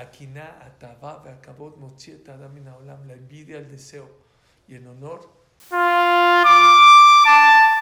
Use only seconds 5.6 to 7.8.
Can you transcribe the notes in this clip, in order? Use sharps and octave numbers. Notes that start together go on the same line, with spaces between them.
F4
D6
A5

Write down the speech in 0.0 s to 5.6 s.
Akiná, Atabá, Beakabot, Mochiet, Adam y Naolam, la envidia, el deseo y en honor